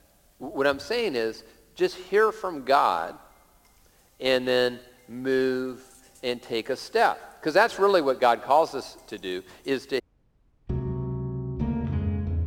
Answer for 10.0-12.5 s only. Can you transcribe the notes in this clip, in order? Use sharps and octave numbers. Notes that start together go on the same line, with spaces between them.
C#2 C3 F#3
D#1 D2 C#3 A#3
F2 G#2 C#3 G#3
E2